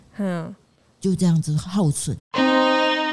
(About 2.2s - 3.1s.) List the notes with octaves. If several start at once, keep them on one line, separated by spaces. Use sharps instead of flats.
C4 D#4 C5 C6